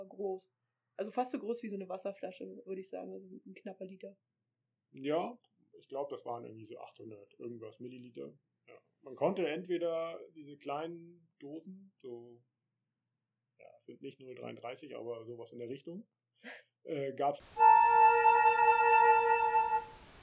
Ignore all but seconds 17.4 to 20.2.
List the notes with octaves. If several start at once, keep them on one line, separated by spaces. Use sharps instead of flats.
A#4 A5